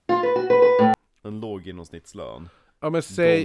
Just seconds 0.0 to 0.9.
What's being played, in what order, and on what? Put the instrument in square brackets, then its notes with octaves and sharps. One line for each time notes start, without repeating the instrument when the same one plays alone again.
[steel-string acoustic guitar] F4
B4
F#4
B4
B4
A2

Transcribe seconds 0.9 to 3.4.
En låg genomsnittslön. Ja men säg...